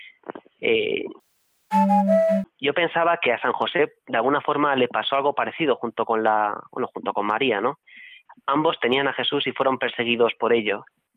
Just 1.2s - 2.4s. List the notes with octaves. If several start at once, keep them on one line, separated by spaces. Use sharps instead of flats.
G3 A5
G#5
E5
G3